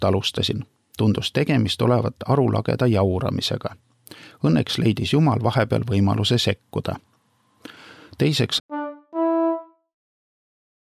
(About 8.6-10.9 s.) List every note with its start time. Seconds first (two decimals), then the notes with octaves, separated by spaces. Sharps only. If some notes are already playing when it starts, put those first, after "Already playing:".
8.71 D4
9.14 E4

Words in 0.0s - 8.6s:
alustasin, tundus tegemist olevat arulageda jauramisega. Õnneks leidis Jumal vahepeal võimaluse sekkuda. teiseks